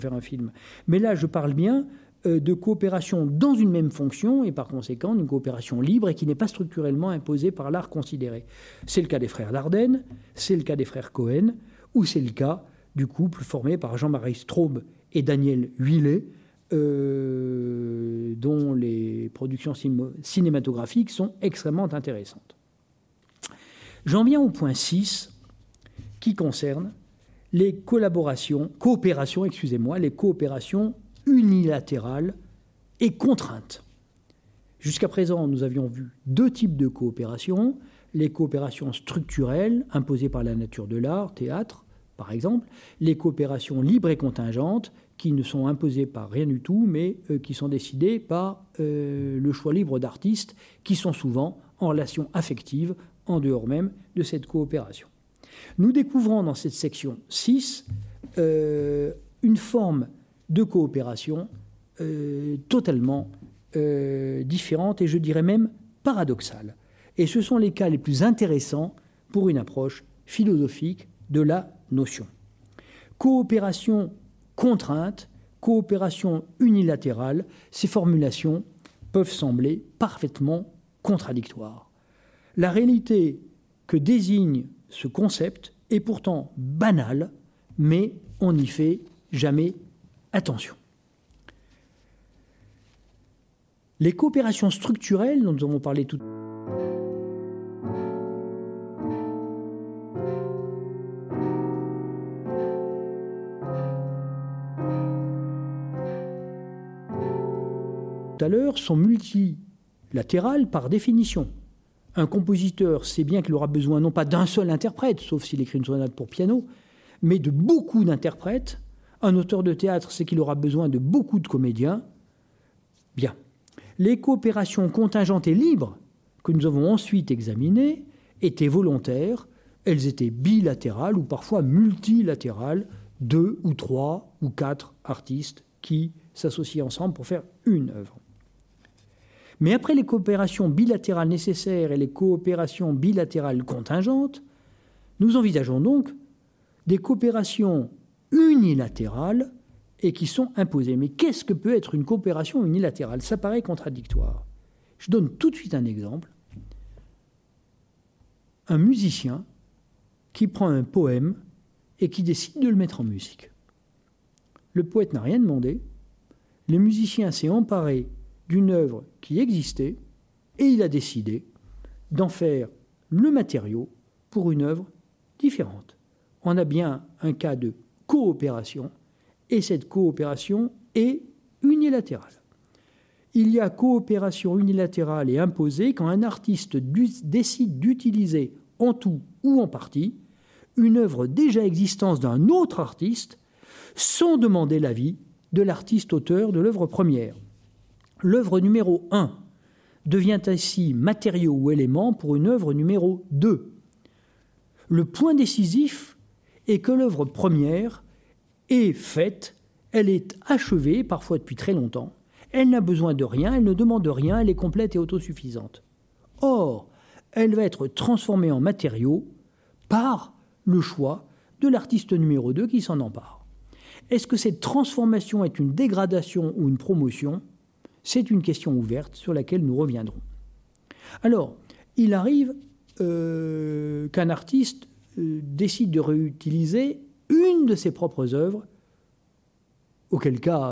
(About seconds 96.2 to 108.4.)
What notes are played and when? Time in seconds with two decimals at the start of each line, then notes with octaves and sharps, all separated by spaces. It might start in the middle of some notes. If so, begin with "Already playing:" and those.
Already playing: A2 A3 C#4
96.67 A2 F#3 C4
97.82 A#2 F#3 A3 C#4
98.98 A#2 A3 D#4
100.14 C3 F#3 C4 F4
101.30 C3 F3 A#3 D#4 F#4
102.46 F#3 A3 C4 F#4
103.62 C#3 F3 C4
104.78 C#3 F3 C4 D#4
105.93 F#3 C4 F#4
107.09 C3 F#3 A3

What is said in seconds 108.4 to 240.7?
à l'heure sont multilatérales par définition. Un compositeur sait bien qu'il aura besoin non pas d'un seul interprète, sauf s'il écrit une sonate pour piano, mais de beaucoup d'interprètes. Un auteur de théâtre sait qu'il aura besoin de beaucoup de comédiens. Bien. Les coopérations contingentes et libres que nous avons ensuite examinées étaient volontaires, elles étaient bilatérales ou parfois multilatérales, deux ou trois ou quatre artistes qui s'associent ensemble pour faire une œuvre. Mais après les coopérations bilatérales nécessaires et les coopérations bilatérales contingentes, nous envisageons donc des coopérations unilatérales et qui sont imposées. Mais qu'est-ce que peut être une coopération unilatérale? Ça paraît contradictoire. Je donne tout de suite un exemple. Un musicien qui prend un poème et qui décide de le mettre en musique. Le poète n'a rien demandé. Le musicien s'est emparé d'une œuvre qui existait et il a décidé d'en faire le matériau pour une œuvre différente. On a bien un cas de coopération et cette coopération est unilatérale. Il y a coopération unilatérale et imposée quand un artiste décide d'utiliser en tout ou en partie une œuvre déjà existante d'un autre artiste sans demander l'avis de l'artiste auteur de l'œuvre première. L'œuvre numéro 1 devient ainsi matériau ou élément pour une œuvre numéro 2. Le point décisif est que l'œuvre première est faite, elle est achevée, parfois depuis très longtemps, elle n'a besoin de rien, elle ne demande rien, elle est complète et autosuffisante. Or, elle va être transformée en matériau par le choix de l'artiste numéro 2 qui s'en empare. Est-ce que cette transformation est une dégradation ou une promotion? C'est une question ouverte sur laquelle nous reviendrons. Alors, il arrive euh, qu'un artiste euh, décide de réutiliser une de ses propres œuvres, auquel cas